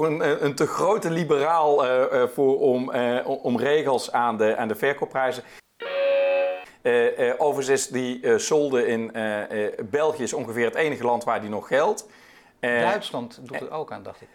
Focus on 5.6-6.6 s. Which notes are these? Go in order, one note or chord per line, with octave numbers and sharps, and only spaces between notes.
A#4 C#5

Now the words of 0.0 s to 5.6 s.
een, een te grote liberaal voor om, om regels aan de, aan de verkoopprijzen.